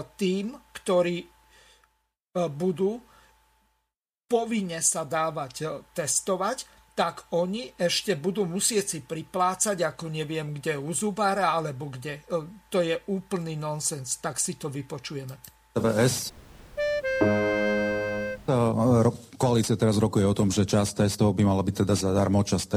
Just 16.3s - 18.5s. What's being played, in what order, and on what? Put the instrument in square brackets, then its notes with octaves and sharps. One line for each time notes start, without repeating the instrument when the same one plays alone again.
[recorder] D5
C5
[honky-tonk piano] G#2